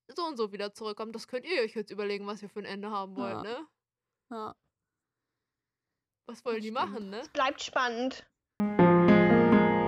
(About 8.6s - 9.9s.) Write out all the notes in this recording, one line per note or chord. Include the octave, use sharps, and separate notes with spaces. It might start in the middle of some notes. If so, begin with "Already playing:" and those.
Already playing: G#3
F3
G#3
A#3
G#3